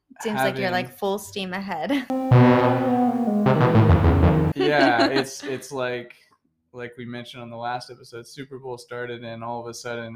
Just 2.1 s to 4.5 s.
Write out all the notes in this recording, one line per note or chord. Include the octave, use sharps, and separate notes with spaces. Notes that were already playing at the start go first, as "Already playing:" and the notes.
Already playing: C4
B2
C4
B3
A#3
G#3
C3 G#3
D#3
B2 E3
A2 D#3
F2
E2 C#3
F2 D#3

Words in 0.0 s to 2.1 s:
Seems having, like you're like full steam ahead.